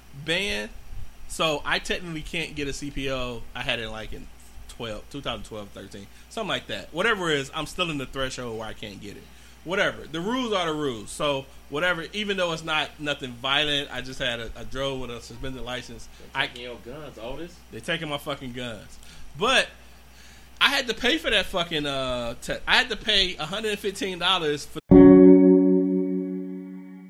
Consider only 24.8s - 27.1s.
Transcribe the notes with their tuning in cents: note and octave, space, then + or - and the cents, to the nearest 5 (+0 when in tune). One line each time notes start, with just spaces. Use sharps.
F#3 +5 C#4 +35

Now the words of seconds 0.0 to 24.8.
ban. So I technically can't get a CPO. I had it like in 12, 2012, 13, something like that. Whatever it is, I'm still in the threshold where I can't get it. Whatever. The rules are the rules. So whatever, even though it's not nothing violent, I just had a, a drove with a suspended license. I Taking your guns, Otis. They're taking my fucking guns. But I had to pay for that fucking uh te- I had to pay $115 for